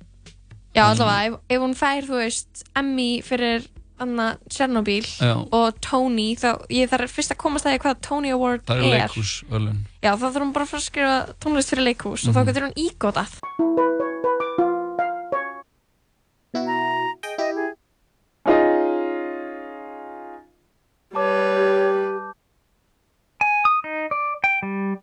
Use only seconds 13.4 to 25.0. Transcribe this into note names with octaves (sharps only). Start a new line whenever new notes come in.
C#6
E4
B4
C#5
B4
D6
F4
F5
C#5
B2 E4 F#4
A#5
G#4 D#5 G5
E4 G4 D#5
G#4
C#4 D#4 F4 G#4 D#5
G3 B4 C#5 A5 D6
G4 G6
G#5
D#6
D#4
D5
G5
G3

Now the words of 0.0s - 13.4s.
Já, allavega, ef, ef hún fær, þú veist, Emmy fyrir Anna Chernobyl Já. og Tony, þá ég þarf fyrst að komast að því hvað Tony Award Það er. er leikhúsvölun. Já, þá þarf hún bara að fara að skrifa tónlist fyrir leikhús og þá Mhm. getur hún ígótað.